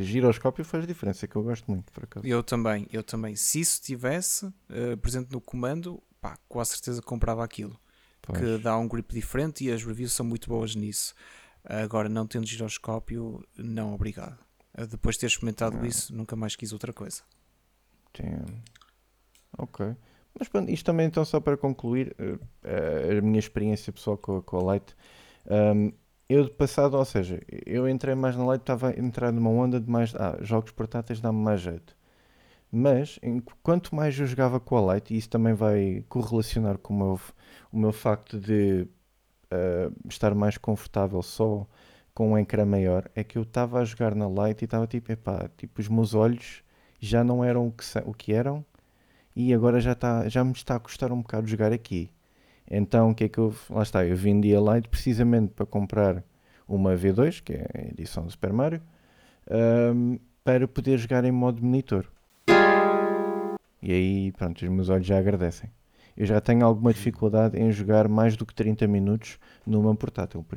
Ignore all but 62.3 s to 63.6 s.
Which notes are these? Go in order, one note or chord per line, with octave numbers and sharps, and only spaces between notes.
G3 G#3 F4 G#4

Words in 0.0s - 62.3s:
Giroscópio faz diferença, que eu gosto muito, por acaso. Eu também, eu também. Se isso tivesse ah, presente no comando, pá, com a certeza comprava aquilo. Pois. que dá um grip diferente e as reviews são muito boas nisso. Agora, não tendo giroscópio, não, obrigado. Uh, Depois de ter experimentado Não. isso, nunca mais quis outra coisa. Damn. Ok. Mas pronto, isto também então só para concluir eh, eh, a minha experiência pessoal com, a- com a Lite. Um, eu de passado, ou seja, eu entrei mais na Lite, estava a entrar numa onda de mais. Ah, jogos portáteis dá-me mais jeito. Mas quanto mais eu jogava com a Lite, e isso também vai correlacionar com o meu, o meu facto de eh, estar mais confortável só com um ecrã maior, é que eu estava a jogar na Lite e estava tipo, epá, tipo, os meus olhos já não eram o que, o que eram e agora já, tá, já me está a custar um bocado jogar aqui. Então o que é que eu. Lá está, eu vendi a Lite precisamente para comprar uma V2, que é a edição do Super Mario, ahm, para poder jogar em modo monitor.